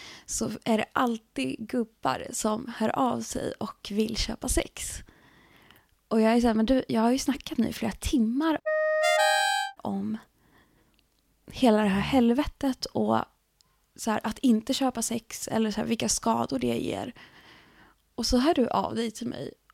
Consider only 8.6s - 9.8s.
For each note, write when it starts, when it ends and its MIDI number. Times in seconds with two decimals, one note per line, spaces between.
8.67 9.47 75
9.03 9.18 77
9.18 9.65 79
9.18 9.65 80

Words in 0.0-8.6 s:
så är det alltid gubbar som hör av sig och vill köpa sex. Och jag är så här, men du, jag har ju snackat nu i flera timmar